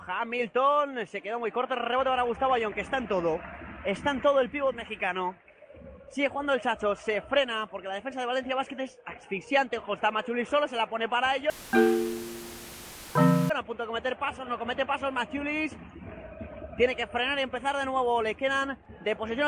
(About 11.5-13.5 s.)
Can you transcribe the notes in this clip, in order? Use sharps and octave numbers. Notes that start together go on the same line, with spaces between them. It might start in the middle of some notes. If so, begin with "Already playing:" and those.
A#3 F4 A4
D3 F3 C4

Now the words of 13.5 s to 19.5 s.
a punto de cometer pasos, no comete pasos. Machulis tiene que frenar y empezar de nuevo. Le quedan de posesión